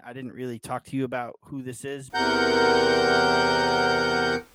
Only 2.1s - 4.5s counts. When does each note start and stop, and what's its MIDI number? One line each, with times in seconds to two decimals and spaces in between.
2.14 4.36 40
2.14 4.36 48
2.14 4.36 70
2.14 4.36 78
2.14 4.36 91